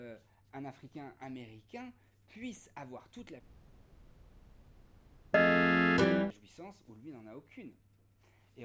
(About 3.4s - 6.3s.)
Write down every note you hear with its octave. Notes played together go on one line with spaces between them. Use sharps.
F2 A3 G#4 D#5 F5
E3 G3